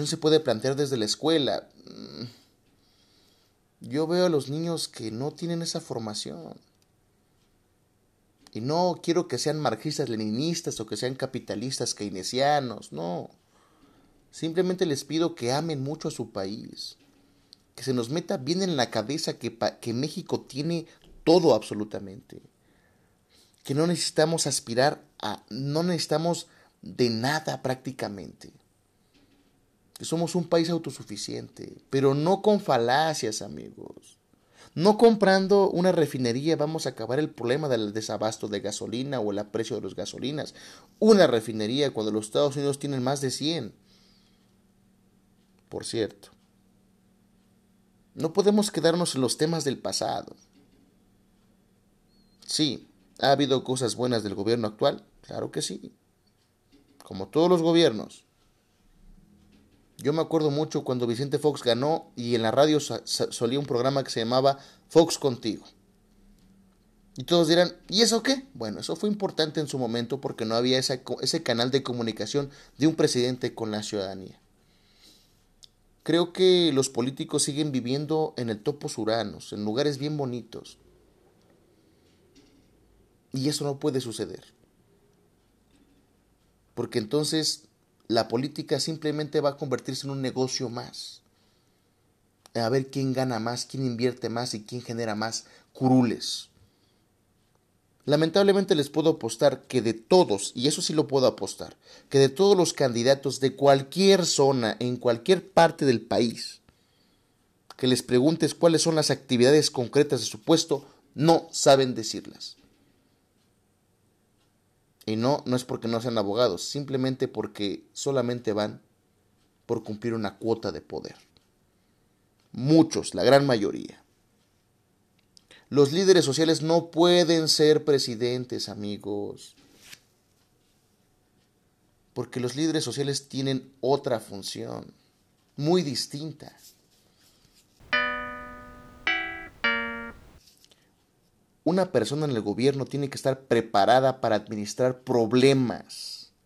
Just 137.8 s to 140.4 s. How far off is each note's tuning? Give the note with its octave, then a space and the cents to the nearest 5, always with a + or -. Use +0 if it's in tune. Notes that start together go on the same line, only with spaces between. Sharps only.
B3 +0 D5 +20
E4 +0 G4 -15 F#5 +0
A#3 -10 D5 -40